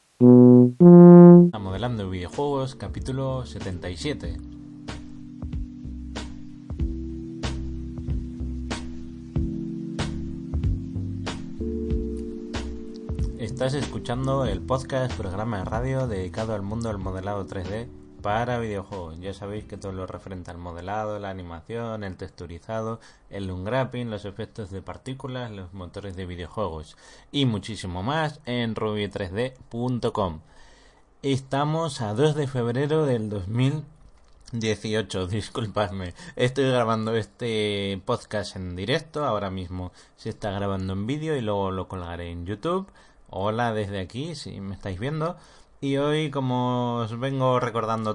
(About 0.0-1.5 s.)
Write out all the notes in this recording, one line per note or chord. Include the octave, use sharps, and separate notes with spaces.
B2
F3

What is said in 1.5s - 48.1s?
a Modelando Videojuegos, capítulo 77. Estás escuchando el podcast programa de radio dedicado al mundo del modelado 3D para videojuegos. Ya sabéis que todo lo referente al modelado, la animación, el texturizado, el unwrapping, los efectos de partículas, los motores de videojuegos y muchísimo más en ruby3d.com. Estamos a 2 de febrero del 2018, disculpadme. Estoy grabando este podcast en directo, ahora mismo se está grabando en vídeo y luego lo colgaré en YouTube. Hola desde aquí, si me estáis viendo. Y hoy, como os vengo recordando